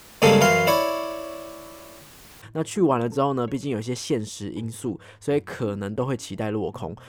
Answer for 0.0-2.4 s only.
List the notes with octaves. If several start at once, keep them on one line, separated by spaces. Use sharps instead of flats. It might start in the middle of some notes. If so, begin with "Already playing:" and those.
G2 C#3 G#3 A#3 G#4 A4
F#2 E3 F5 C6
E4 C#5 D5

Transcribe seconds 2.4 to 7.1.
那去玩了之后呢，毕竟有一些现实因素，所以可能都会期待落空。